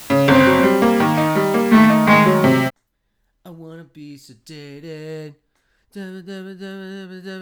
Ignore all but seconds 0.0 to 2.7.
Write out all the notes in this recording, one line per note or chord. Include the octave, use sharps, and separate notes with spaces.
C#3
G1 C4
F#3
G3
A#3
D#3
D#4
G3
A#3
D#3 A3
D#4
D#3 G#3
F#3
C3